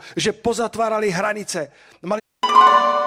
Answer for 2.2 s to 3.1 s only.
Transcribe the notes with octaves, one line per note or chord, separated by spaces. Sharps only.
B5
D6
C6
F#5
D5